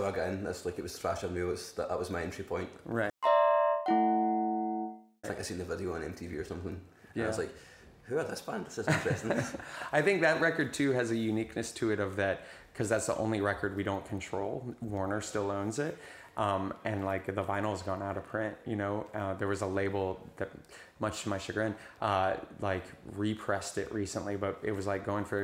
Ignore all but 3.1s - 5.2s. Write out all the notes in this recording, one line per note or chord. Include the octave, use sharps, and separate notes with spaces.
D5 E5 A#5 C6
A3 E4 F#5